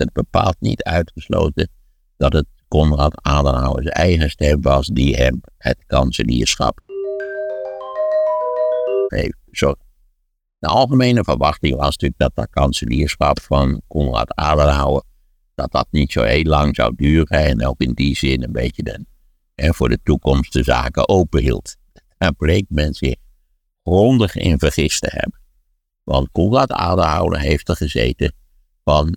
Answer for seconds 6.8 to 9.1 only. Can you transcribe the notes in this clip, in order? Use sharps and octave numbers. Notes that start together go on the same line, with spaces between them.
G4
D#5
G6
D#5
C5
G5
C6
D#5
D#5
B5
B4
D#5
B4
G4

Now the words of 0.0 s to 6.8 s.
het bepaald niet uitgesloten, dat het Konrad Adenauer's eigen stem was die hem het kanselierschap